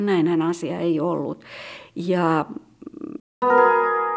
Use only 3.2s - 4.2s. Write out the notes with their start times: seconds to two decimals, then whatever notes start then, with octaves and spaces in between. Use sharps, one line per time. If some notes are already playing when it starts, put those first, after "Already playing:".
3.42 B3
3.50 A#4
3.58 G#4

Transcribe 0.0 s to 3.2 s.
Näinhän asia ei ollut. Ja